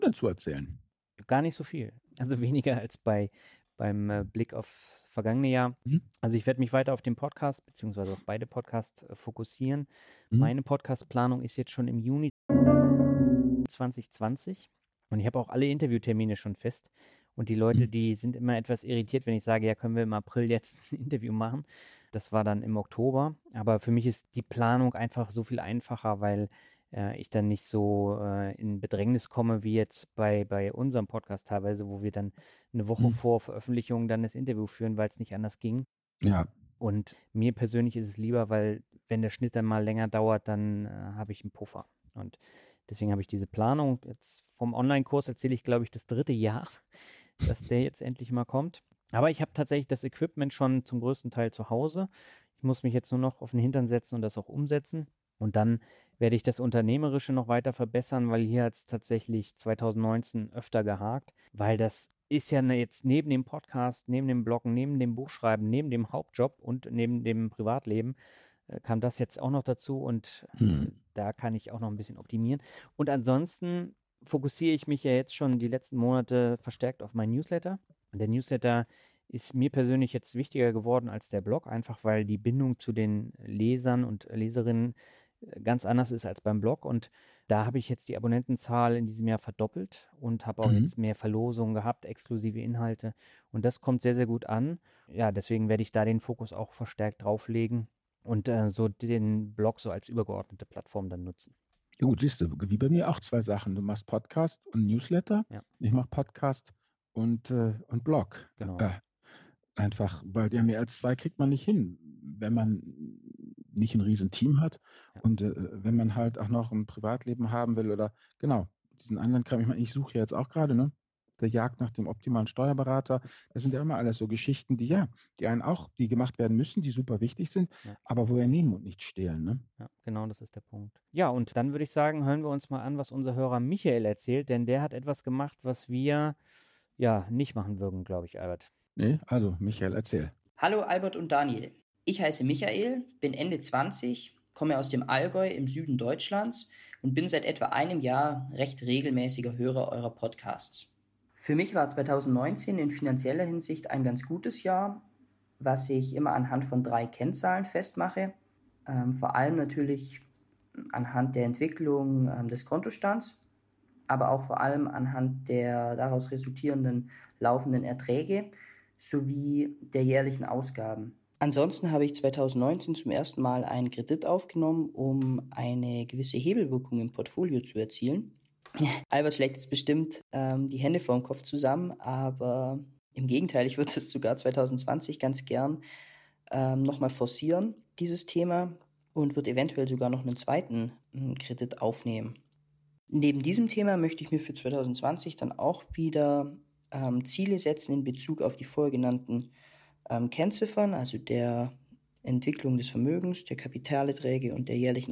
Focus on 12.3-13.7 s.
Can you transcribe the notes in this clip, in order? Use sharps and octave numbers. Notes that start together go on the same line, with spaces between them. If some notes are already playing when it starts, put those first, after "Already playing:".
G1 F2 C#3 C#4
D4
C#4
C#4
C2 B2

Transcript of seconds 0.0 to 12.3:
denn zu erzählen? Gar nicht so viel. Also weniger als bei beim äh, Blick auf vergangene Jahr. Mhm. Also ich werde mich weiter auf den Podcast beziehungsweise auf beide Podcasts äh, fokussieren. Mhm. Meine Podcastplanung ist jetzt schon im Juni